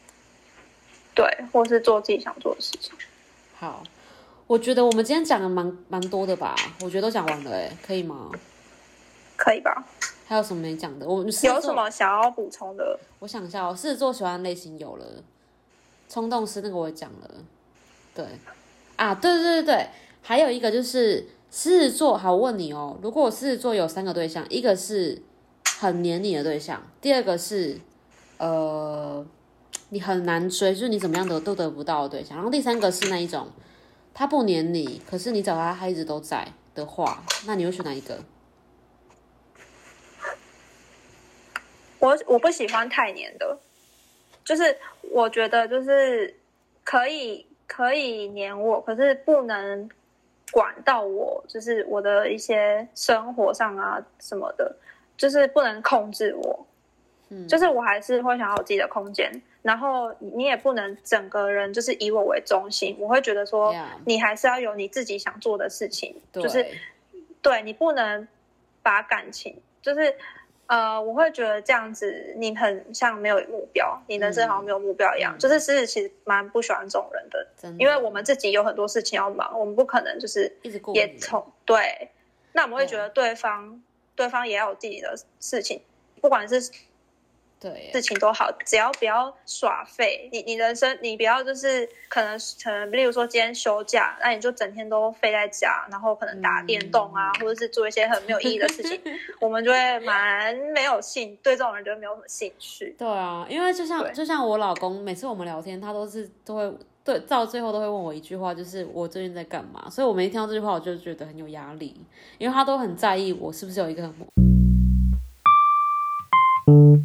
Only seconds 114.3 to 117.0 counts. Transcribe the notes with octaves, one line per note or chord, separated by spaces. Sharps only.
B1
D6
C6
D3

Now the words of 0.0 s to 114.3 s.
对，或是做自己想做的事情。好，我觉得我们今天讲的蛮蛮多的吧，我觉得都讲完了，哎，可以吗？可以吧？还有什么没讲的？我有什？么想要补充的？我想一下哦，狮子座喜欢的类型有了，冲动是那个我也讲了，对啊，对对对对，还有一个就是狮子座。好，我问你哦，如果我狮子座有三个对象，一个是很黏你的对象，第二个是呃你很难追，就是你怎么样得都得不到的对象，然后第三个是那一种他不黏你，可是你找他他一直都在的话，那你会选哪一个？我我不喜欢太黏的，就是我觉得就是可以可以黏我，可是不能管到我，就是我的一些生活上啊什么的，就是不能控制我。嗯就是我还是会想要有自己的空间，然后你也不能整个人就是以我为中心，我会觉得说你还是要有你自己想做的事情，对，就是对你不能把感情，就是呃，我会觉得这样子你很像没有目标，你人生好像没有目标一样。嗯。就是狮子其实蛮不喜欢这种人的，的，因为我们自己有很多事情要忙，我们不可能就是一直顾你也从对，那我们会觉得对方对方也要有自己的事情，不管是对事情都好，只要不要耍废。你你人生你不要就是可能可能，例如说今天休假，那你就整天都废在家，然后可能打电动啊，或者是做一些很没有意义的事情，我们就会蛮没有兴，对这种人就没有什么兴趣。对啊，因为就像就像我老公，每次我们聊天，他都是都会对到最后都会问我一句话，就是我最近在干嘛。所以我每一听到这句话，我就觉得很有压力，因为他都很在意我是不是有一个很，